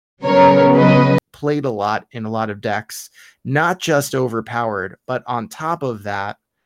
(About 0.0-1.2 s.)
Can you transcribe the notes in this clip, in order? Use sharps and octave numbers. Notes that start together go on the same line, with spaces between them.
C#3 F#3 B3 A#4 C#5
B4 D#5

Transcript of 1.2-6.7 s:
played a lot in a lot of decks, not just overpowered, but on top of that,